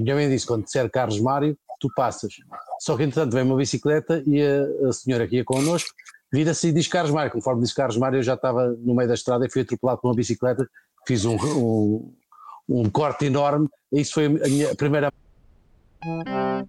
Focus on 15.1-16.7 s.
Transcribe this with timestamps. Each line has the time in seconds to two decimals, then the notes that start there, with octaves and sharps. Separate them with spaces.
16.02 E3 G#5
16.26 C3 G3 C4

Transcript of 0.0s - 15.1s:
minha mãe disse: quando disser Carlos Mário, tu passas. Só que entretanto veio uma bicicleta e a, a senhora que ia connosco vira-se e diz Carlos Mário. Conforme disse Carlos Mário, eu já estava no meio da estrada e fui atropelado por uma bicicleta fiz um, um, um corte enorme, e isso foi a minha primeira